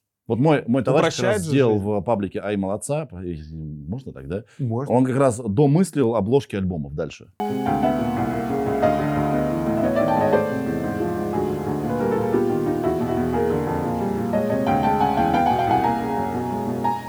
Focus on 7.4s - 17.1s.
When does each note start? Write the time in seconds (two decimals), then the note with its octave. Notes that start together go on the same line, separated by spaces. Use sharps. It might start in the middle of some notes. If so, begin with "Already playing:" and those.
Already playing: G#3 F#5 G#5
7.49 C3
7.66 D2 F5 G5
7.82 B3 E5 F#5
7.99 A#2
8.16 C2
8.32 A#3
8.49 C#3
8.66 C#2
8.82 D2 D#5 F5
8.99 D3
9.16 D2
9.33 B3
9.49 E3
9.66 A2
9.77 E5
9.82 B3 C#5 D#5
9.95 D#3 D5 E5
10.08 G5 A5
10.16 G#2 C#5 D#5
10.33 A3 C5 D5
10.50 C3
10.66 E2
10.84 G#2
11.00 F3
11.17 G#2
11.33 D2 F#4 G#4
11.50 D3
11.66 D2
11.83 A#2
11.89 B4
11.99 G3 A#4
12.11 A4
12.17 A#2
12.22 G#4
12.33 B3 F4 G4
12.50 D#3
12.66 D#2 D#4 F4
12.83 E2 E4 F#4
13.00 B2
13.08 E4 F#4
13.17 E2
13.33 A#3 G#4 A#4
13.50 D3
13.67 F2
13.84 A#2
14.00 G3
14.17 A#2
14.33 G#3 C#5 D#5
14.50 C3 C#5 D#5
14.67 D2 F5 G5
14.83 G#3 G5 A5
15.00 C#3 F#5 G#5
15.17 E2 F5 G5
15.33 B3 F5 G5
15.46 B2 F#5 G#5
15.58 F5 G5
15.67 C2 F#5 G#5
15.84 A#3 G#5 A#5
16.00 C#3
16.17 F#2
16.34 B2
16.51 G#3
16.67 B2
16.84 G#5 A#5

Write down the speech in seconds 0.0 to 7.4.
Вот мой, мой товарищ как раз сделал жизнь. в паблике Ай Молодца, можно так, да? Можно. Он как раз домыслил обложки альбомов дальше.